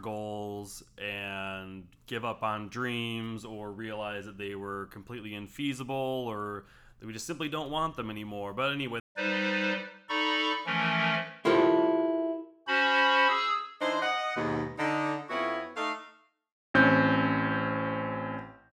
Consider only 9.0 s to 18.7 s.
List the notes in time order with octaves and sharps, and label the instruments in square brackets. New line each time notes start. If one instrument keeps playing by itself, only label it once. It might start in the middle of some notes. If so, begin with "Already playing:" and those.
[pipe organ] G3 D#4 B4 C5 D5
D#4 A4 D5 A#5 B5 C#6
E3 F3 A3 C#4 A#4
[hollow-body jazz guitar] E4 F4 G4 A4 A#4 C5
[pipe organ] C#4 F#4 C5 B5
G#4 E6
[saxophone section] E3 D4 D#4 C5
D#5 F#5
D#2 G#2 B2
D3 D#4
F2 B3 C#4 E4 F#4 C#5
A3 D#4 F5
[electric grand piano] A1 C4 C#4 G6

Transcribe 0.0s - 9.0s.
goals and give up on dreams or realize that they were completely infeasible or that we just simply don't want them anymore. But anyway,